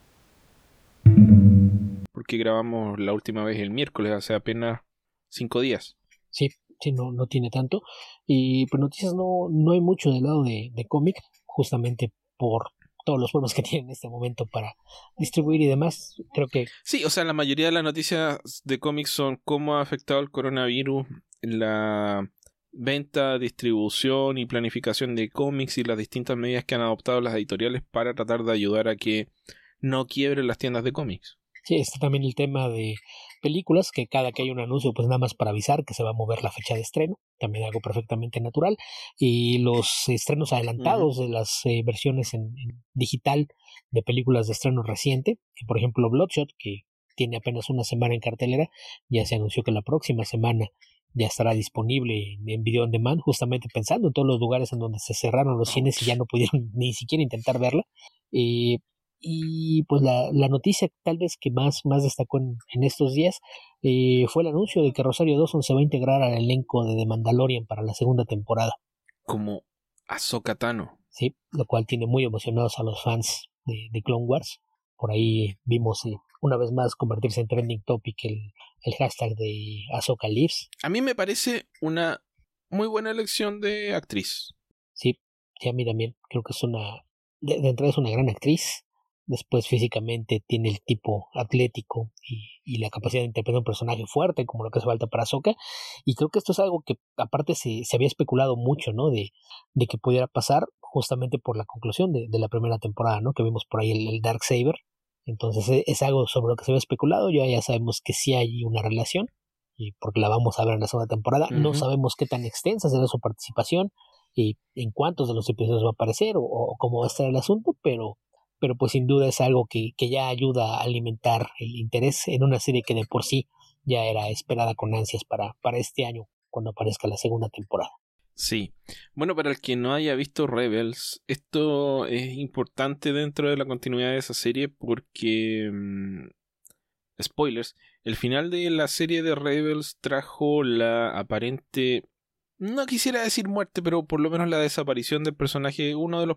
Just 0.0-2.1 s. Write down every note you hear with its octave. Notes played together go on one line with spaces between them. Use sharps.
A2
G#3
G2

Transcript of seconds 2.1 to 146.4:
Porque grabamos la última vez el miércoles, hace apenas cinco días. Sí, sí, no, no tiene tanto. Y pues noticias no, no hay mucho del lado de, de cómic, justamente por todos los problemas que tienen en este momento para distribuir y demás. Creo que. Sí, o sea, la mayoría de las noticias de cómics son cómo ha afectado el coronavirus la venta, distribución y planificación de cómics y las distintas medidas que han adoptado las editoriales para tratar de ayudar a que no quiebren las tiendas de cómics. Sí, está también el tema de películas, que cada que hay un anuncio, pues nada más para avisar que se va a mover la fecha de estreno, también algo perfectamente natural, y los estrenos adelantados de las eh, versiones en, digital de películas de estreno reciente, que por ejemplo Bloodshot, que tiene apenas una semana en cartelera, ya se anunció que la próxima semana ya estará disponible en video on demand, justamente pensando en todos los lugares en donde se cerraron los cines y ya no pudieron ni siquiera intentar verla. Eh, y pues la, noticia tal vez que más, más destacó en, estos días eh, fue el anuncio de que Rosario Dawson se va a integrar al elenco de The Mandalorian para la segunda temporada. Como Ahsoka Tano. Sí, lo cual tiene muy emocionados a los fans de, de Clone Wars. Por ahí vimos eh, una vez más convertirse en trending topic el, el hashtag de Ahsoka Lives. A mí me parece una muy buena elección de actriz. Sí, sí, a mí también. Creo que es una. De, entrada es una gran actriz. Después físicamente tiene el tipo atlético y, la capacidad de interpretar un personaje fuerte como lo que hace falta para Ahsoka. Y creo que esto es algo que aparte se, había especulado mucho no de, de, que pudiera pasar justamente por la conclusión de, la primera temporada no que vimos por ahí el, Dark Saber entonces e, es, algo sobre lo que se había especulado. Ya ya sabemos que sí hay una relación y porque la vamos a ver en la segunda temporada. No sabemos qué tan extensa será su participación y en cuántos de los episodios va a aparecer o cómo va a estar el asunto pero pero pues sin duda es algo que, ya ayuda a alimentar el interés en una serie que de por sí ya era esperada con ansias para, para este año cuando aparezca la segunda temporada. Sí. Bueno, para el que no haya visto Rebels, esto es importante dentro de la continuidad de esa serie porque... Mm, spoilers. El final de la serie de Rebels trajo la aparente no quisiera decir muerte, pero por lo menos la desaparición del personaje, uno de los